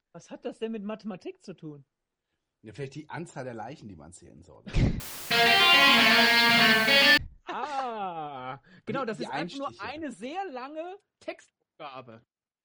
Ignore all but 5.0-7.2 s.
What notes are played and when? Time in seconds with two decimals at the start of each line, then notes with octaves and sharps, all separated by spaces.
5.31 A#3
5.46 G4
5.60 F4
5.74 C#4
5.87 A#3
5.99 A3
6.11 A#3
6.50 A#3
6.60 A3
6.88 C#4
7.01 D4